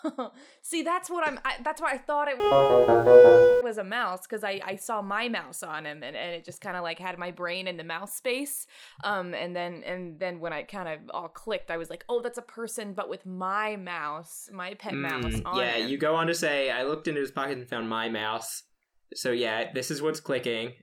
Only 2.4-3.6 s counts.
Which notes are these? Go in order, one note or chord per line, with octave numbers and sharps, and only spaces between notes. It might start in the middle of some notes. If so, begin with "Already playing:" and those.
Already playing: G#4
C#3
B2
A#2
B2 B4
A#2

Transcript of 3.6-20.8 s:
was a mouse because I, I saw my mouse on him, and, and it just kind of like had my brain in the mouse space. Um, and then and then when I kind of all clicked, I was like, oh, that's a person, but with my mouse, my pet mouse Mm, on yeah, him. you go on to say, I looked into his pocket and found my mouse. So yeah, this is what's clicking.